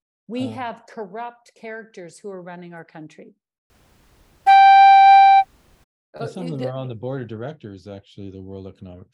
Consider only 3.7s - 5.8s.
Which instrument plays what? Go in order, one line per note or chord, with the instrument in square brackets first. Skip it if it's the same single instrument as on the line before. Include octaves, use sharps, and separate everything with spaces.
[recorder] G5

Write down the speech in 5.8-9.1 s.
Uh, Some of them the- are on the board of directors, actually, the World Economic